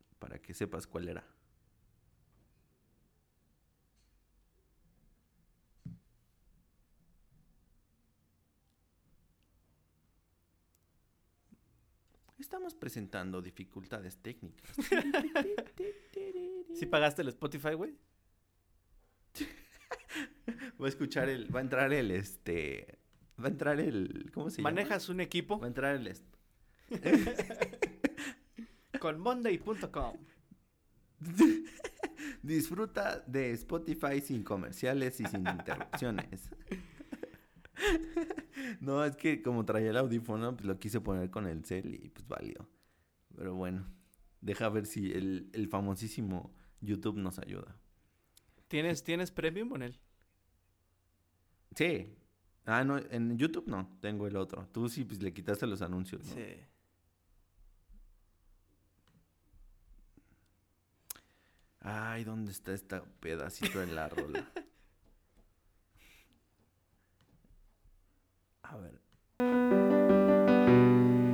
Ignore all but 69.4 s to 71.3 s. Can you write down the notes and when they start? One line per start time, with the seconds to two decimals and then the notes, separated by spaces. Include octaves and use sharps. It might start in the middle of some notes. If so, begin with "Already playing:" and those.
Already playing: B3
69.52 B3
69.71 G3
69.90 D4
70.09 G3
70.28 D4
70.48 B3
70.67 B2